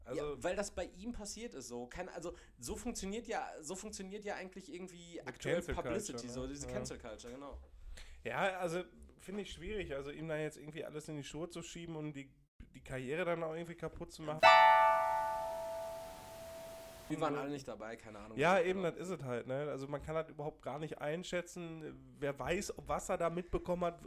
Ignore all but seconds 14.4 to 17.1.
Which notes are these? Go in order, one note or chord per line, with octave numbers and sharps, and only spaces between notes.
E5 F#5 A5 A#5 D6